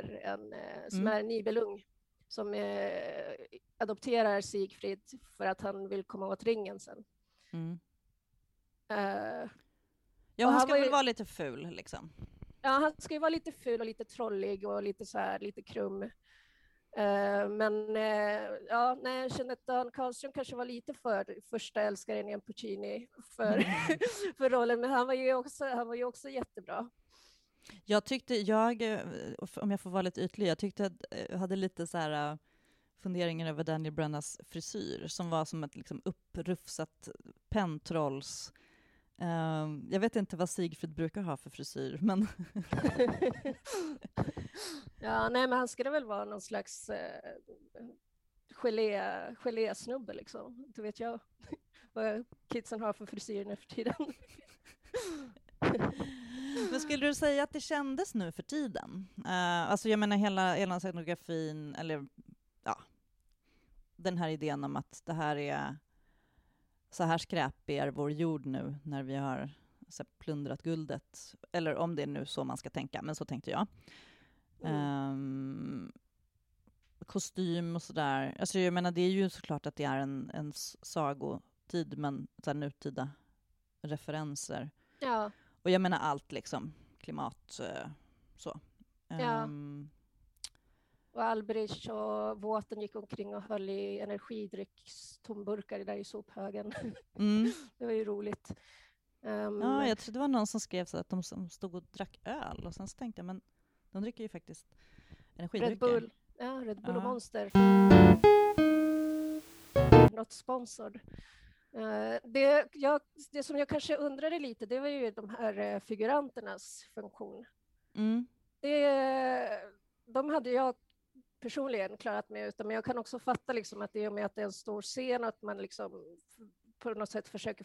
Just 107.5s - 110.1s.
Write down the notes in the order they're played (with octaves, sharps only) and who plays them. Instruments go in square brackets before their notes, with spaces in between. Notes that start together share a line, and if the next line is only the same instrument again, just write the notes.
[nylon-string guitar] G3 A#3
D2 G2 F#3 A3 D4 F4
G#4
D#4
D2 B2 C#5
D#2 B2 A#3 D#4 F4 A4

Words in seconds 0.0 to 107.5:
en, eh, som mm. är Nibelung som eh, adopterar Sigfrid för att han vill komma åt ringen sen. Mm. Uh, ja, han ska väl ju... vara lite ful liksom. Ja, han ska ju vara lite ful och lite trollig och lite så här, lite krum. Uh, men uh, ja, nej, jag känner att Dan Karlström kanske var lite för första älskaren i en Puccini för, mm. för rollen, men han var, ju också, han var ju också jättebra. Jag tyckte, jag, eh, om jag får vara lite ytlig, jag tyckte att jag hade lite så här funderingar över Daniel Brennas frisyr som var som ett liksom upprufsat pentrolls Uh, jag vet inte vad Sigfrid brukar ha för frisyr, men... ja, nej, men han skulle väl vara någon slags eh, gelé, gelésnubbe, liksom. Inte vet jag vad kidsen har för frisyr nu för tiden. men skulle du säga att det kändes nu för tiden? Uh, alltså jag menar hela, hela scenografin, eller ja, den här idén om att det här är så här skräpig är vår jord nu när vi har så plundrat guldet. Eller om det är nu så man ska tänka, men så tänkte jag. Mm. Um, kostym och sådär. Alltså jag menar, det är ju såklart att det är en, en sagotid, men så nutida referenser. Ja. Och jag menar allt liksom, klimat, uh, så. Ja. Um, Och Albrich och Våten gick omkring och höll i energidryckstomburkar där i sophögen. Mm. det var ju roligt. Um, ja, jag tror det var någon som skrev så att de stod och drack öl och sen så tänkte jag, men de dricker ju faktiskt energidrycker. Red Bull, ja, Red Bull ja. och Monster,